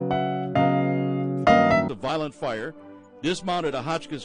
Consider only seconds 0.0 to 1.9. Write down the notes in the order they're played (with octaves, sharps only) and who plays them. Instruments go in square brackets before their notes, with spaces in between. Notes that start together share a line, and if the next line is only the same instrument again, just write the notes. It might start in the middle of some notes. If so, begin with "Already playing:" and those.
Already playing: [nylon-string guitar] C#3 F#3 B3
[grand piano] E5 F#5
[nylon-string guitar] C#3 F#3 B3 [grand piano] D#5 F5
[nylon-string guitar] G2 D#3 F#3 A#3 C#4 [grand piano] D#5 F5
[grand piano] E5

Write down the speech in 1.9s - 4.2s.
of violent fire, dismounted a Hotchkiss